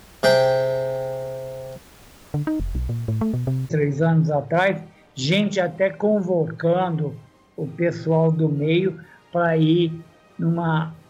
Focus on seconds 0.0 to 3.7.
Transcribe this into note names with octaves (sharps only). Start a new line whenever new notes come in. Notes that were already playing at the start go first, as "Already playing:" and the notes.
C3 G#4 G5
D3
D#4
F1
B1
A#2
A2
A3
B2
C3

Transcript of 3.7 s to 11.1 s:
três anos atrás, gente até convocando o pessoal do meio para ir numa